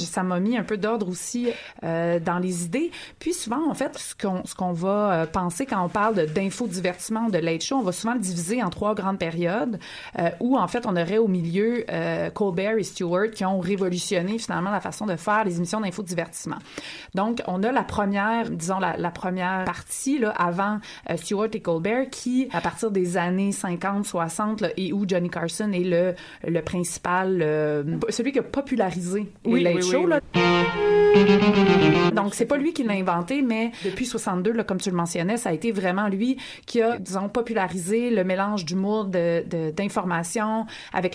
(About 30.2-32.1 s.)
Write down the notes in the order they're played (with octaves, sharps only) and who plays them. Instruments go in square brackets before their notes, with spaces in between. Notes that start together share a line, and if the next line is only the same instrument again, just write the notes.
[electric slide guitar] F3 [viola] A#4
[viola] G#4
[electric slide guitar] G3
G3
G#3
[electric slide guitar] G3 [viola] G4
[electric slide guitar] F3
D#3
F3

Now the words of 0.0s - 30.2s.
Ça m'a mis un peu d'ordre aussi dans les idées. Puis souvent, en fait, ce qu'on, ce qu'on va penser quand on parle d'infodivertissement de late show, on va souvent le diviser en trois grandes périodes euh, où en fait on aurait au milieu euh, Colbert et Stewart qui ont révolutionné finalement la façon de faire les émissions d'infodivertissement. Donc on a la première, disons la, la première partie là avant euh, Stewart et Colbert qui à partir des années 50, 60 là, et où Johnny Carson est le le principal euh, celui qui a popularisé les late shows là.